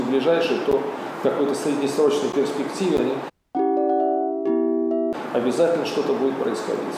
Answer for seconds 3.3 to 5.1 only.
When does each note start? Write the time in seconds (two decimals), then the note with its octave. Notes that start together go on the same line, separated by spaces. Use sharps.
3.55 C#4 E4 G4 F#5
3.77 D5
3.89 F#5
4.00 E5
4.46 B3 E4 G4
4.91 E5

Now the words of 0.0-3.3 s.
в ближайшее, то в какой-то среднесрочной перспективе они